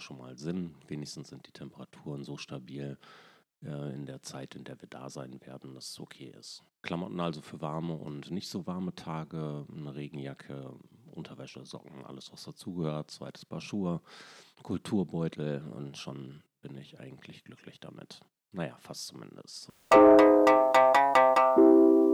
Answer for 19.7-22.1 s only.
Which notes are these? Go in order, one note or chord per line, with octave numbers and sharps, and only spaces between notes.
C3 D#4 G#4 C5 E5
B2
C3
C3
C#3
C3
C3
C4 E4 G4 C5